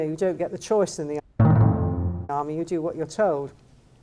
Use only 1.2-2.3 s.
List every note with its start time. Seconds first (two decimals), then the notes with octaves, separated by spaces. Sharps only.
1.40 A2
1.45 D#3
1.50 G#2
1.55 A2
1.61 F2